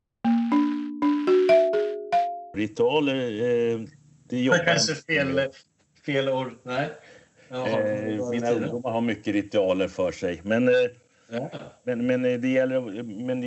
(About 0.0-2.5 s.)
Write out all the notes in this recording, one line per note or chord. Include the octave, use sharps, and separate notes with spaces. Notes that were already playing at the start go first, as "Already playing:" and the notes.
A#3
D4
D4
F#4
E5
G#4
F5